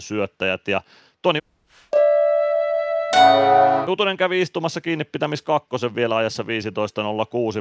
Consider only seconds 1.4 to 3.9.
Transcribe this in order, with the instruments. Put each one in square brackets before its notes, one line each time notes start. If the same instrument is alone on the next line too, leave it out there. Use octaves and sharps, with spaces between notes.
[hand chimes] D5 [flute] E5
[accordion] A2 C#3 A3 [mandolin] F#5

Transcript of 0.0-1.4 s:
syöttäjät ja Toni